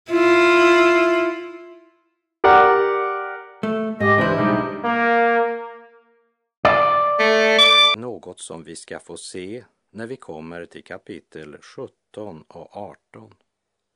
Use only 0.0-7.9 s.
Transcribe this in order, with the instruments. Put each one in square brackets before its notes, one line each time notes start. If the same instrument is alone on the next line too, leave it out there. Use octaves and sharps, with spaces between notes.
[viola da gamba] E4 F4
[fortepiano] G4 A#4 D5 F#5
[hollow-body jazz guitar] A3
[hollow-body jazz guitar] G#2 [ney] G4 [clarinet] D#5
[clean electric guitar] C#2 [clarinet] E3 [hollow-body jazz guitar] D4 E4 [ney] C5
[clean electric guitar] B1 G3 G#3 [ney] D#4 [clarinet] G4
[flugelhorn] A#3
[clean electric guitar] D5
[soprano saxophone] A3
D6